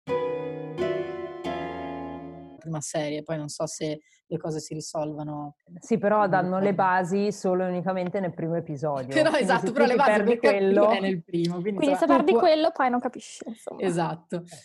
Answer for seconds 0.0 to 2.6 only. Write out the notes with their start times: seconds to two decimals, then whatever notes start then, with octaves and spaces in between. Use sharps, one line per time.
0.07 D#3 C#4 F#4 B4
0.78 F4 F#4 D5 E5
1.44 E2 C#4 F4 A4 E5 F5